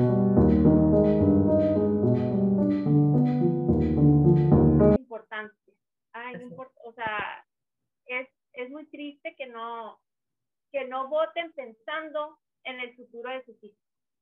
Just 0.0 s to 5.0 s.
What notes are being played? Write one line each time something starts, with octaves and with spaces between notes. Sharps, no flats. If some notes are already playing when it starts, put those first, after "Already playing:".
Already playing: B2
G3
D#2
D#3
G#3
G2
D#4
G#3
B2
G3
D4
D3
B3
F3
D#2
D3
F3
D#2
G#3